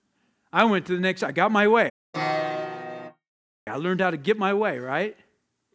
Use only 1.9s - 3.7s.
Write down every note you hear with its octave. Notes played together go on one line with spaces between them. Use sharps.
B2 D#3 F3